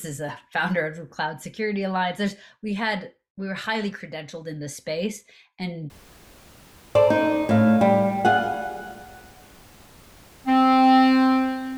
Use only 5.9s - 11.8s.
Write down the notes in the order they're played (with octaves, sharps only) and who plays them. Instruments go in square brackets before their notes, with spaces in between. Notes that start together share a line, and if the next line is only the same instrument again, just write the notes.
[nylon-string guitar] A4 C5 D5
D#4
A2 F5
G3
F4 G#4 F#5
[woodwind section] C4